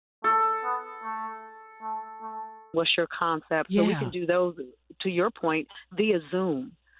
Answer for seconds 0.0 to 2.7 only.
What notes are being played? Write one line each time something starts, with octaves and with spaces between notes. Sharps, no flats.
A3 A4
B3
A3
A3
A3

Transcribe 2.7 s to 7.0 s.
What's your concept? So we can do those, to your point, via Zoom.